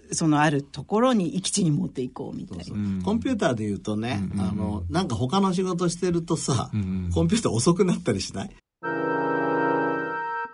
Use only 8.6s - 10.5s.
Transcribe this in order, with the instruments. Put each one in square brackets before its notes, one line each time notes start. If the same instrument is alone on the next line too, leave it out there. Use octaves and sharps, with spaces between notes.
[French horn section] G2 C#3 E3 [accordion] A#4 E6 G6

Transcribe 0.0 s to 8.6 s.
そのあるところに行き地に持っていこうみたいな。うん。コンピューターで言うとね、うんうんあの、なんか他の仕事してるとさ、うんうんコンピューター遅くなったりしない？